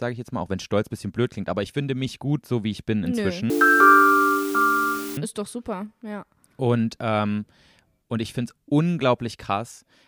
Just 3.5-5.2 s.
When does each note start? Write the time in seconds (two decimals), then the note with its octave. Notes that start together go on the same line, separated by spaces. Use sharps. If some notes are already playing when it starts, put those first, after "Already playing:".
Already playing: D4 F4 A4
3.61 E6 G6
3.79 D4 G4 D6 F6
4.55 A3 D4 G4 D6 F6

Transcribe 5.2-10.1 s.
Nö, ist doch super, ja. Und, ähm, und ich finde es unglaublich krass,